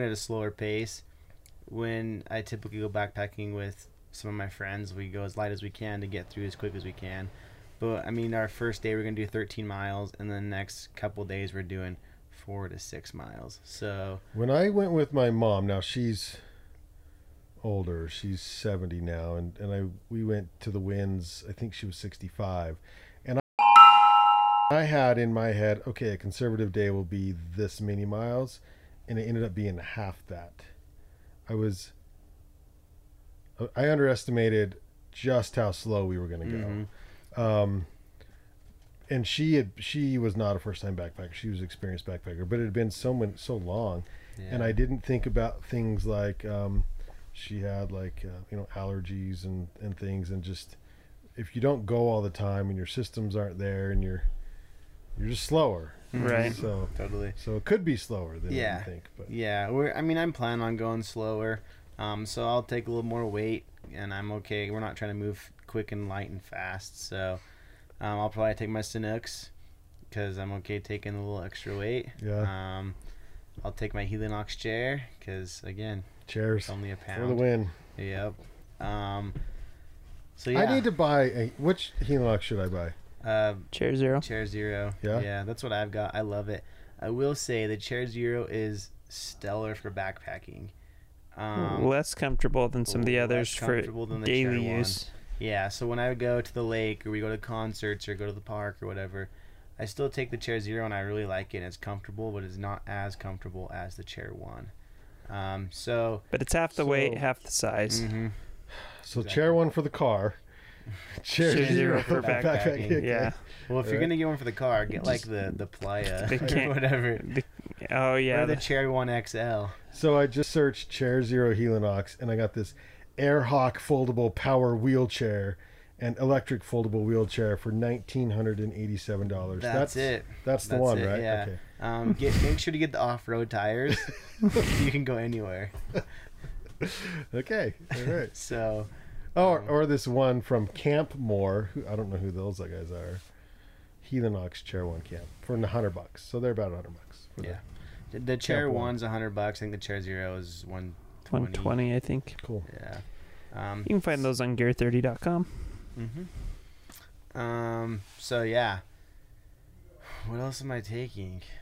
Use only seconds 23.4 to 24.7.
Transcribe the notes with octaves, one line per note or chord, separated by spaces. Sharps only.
G#5 A#5 C6
E6 F7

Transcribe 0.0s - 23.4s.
at a slower pace. When I typically go backpacking with some of my friends, we go as light as we can to get through as quick as we can. But I mean, our first day we're gonna do 13 miles, and the next couple days we're doing four to six miles. So When I went with my mom, now she's older. She's 70 now, and and I we went to the winds. I think she was 65, and